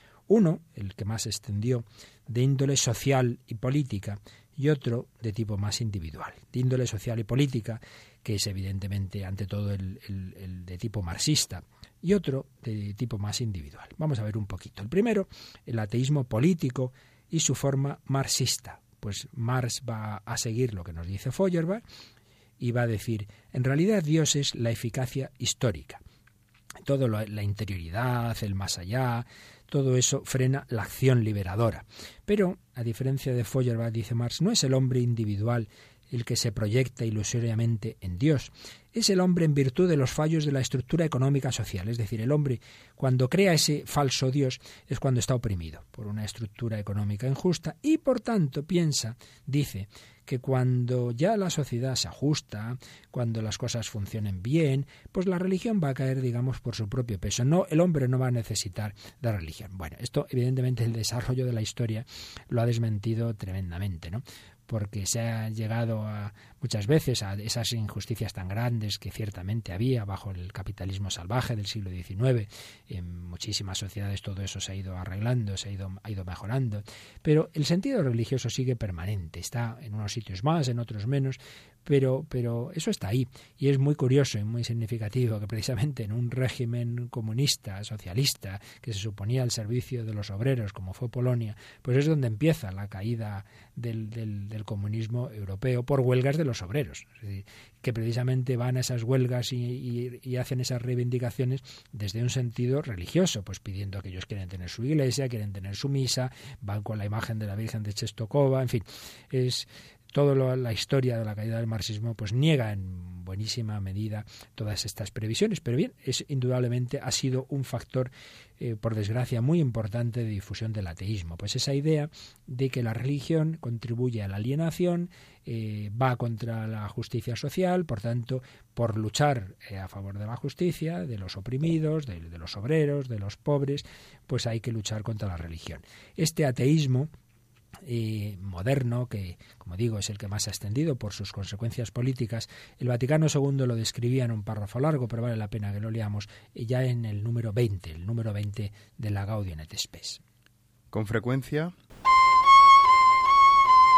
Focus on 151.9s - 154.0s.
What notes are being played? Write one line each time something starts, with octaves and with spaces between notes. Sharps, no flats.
C6
C#6
C6
C#6
C6